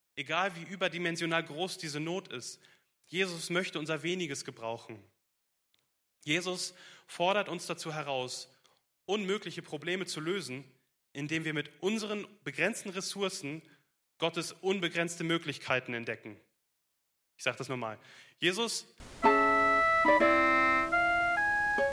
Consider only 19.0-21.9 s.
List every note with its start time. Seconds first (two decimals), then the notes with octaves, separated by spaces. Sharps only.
19.24 C#4 G#4 E5 A5
20.05 D#4 D5 B5
20.20 C4 E4 D5
20.92 F5
21.37 G#5
21.78 C#5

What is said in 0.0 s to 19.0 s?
Egal wie überdimensional groß diese Not ist, Jesus möchte unser weniges gebrauchen. Jesus fordert uns dazu heraus, unmögliche Probleme zu lösen, indem wir mit unseren begrenzten Ressourcen Gottes unbegrenzte Möglichkeiten entdecken. Ich sage das nochmal. Jesus